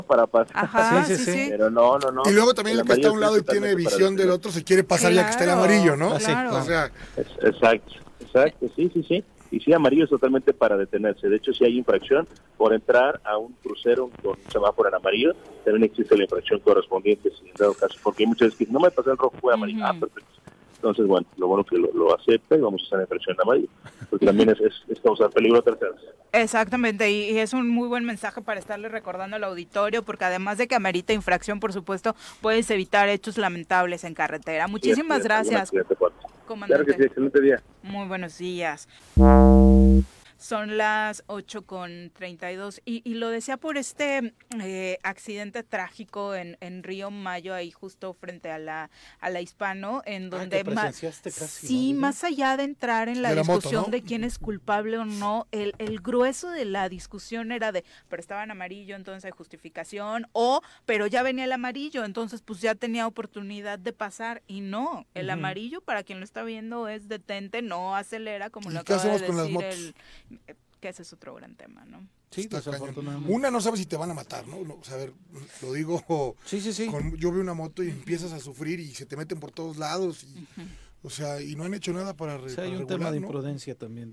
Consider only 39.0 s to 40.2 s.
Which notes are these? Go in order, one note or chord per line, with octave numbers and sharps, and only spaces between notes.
C2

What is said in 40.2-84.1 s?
Son las 8 con 32 y, y lo decía por este eh, accidente trágico en, en Río Mayo, ahí justo frente a la, a la Hispano, en ah, donde más, sí, más allá de entrar en la, discusión de quién es culpable o no, el, el grueso de la discusión era de, pero estaba en amarillo, entonces hay justificación, o, pero ya venía el amarillo, entonces pues ya tenía oportunidad de pasar y no, el amarillo para quien lo está viendo es detente no acelera, como lo acaba de decir el, que ese es otro gran tema, ¿no? Sí, Una no sabe si te van a matar, ¿no? O sea, a ver, lo digo. Sí, sí, sí. yo veo una moto y empiezas a sufrir y se te meten por todos lados. Y, o sea, y no han hecho nada para, o hay un tema de imprudencia también.